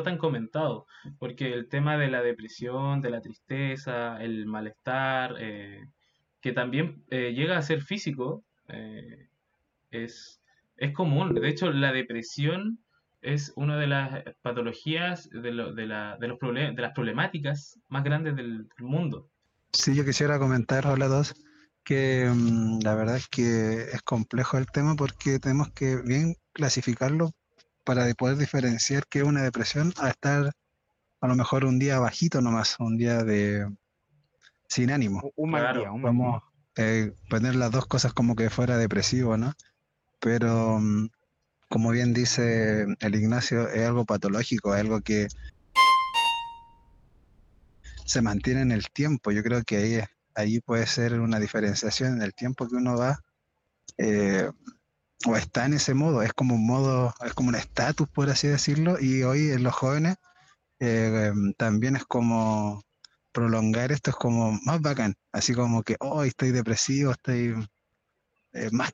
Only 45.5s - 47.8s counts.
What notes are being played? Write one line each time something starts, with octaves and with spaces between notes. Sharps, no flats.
C6
A#5